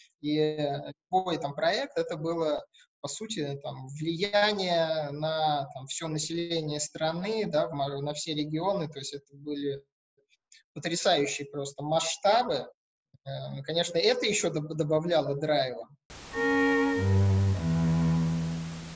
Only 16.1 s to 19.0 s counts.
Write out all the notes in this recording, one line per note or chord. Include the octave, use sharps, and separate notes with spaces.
C#4 A#4
G2
E2